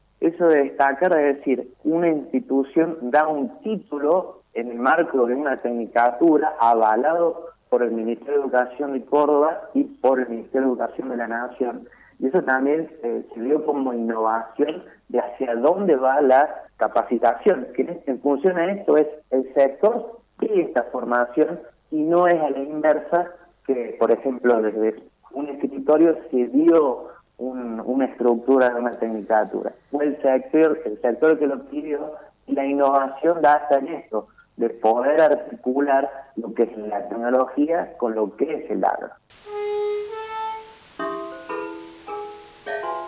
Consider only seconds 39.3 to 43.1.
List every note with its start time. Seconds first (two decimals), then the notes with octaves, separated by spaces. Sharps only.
39.46 G#4
40.08 A4
40.99 D4 E4 G4 E5 C6 D#6
41.32 C5
41.49 E4 G#4 A4 B4 A5 B5
42.07 G#4 A#4 G#5
42.66 G#4 C#5 D5 E5 F5 A5
42.83 F4 F#4 B4 G#5 C6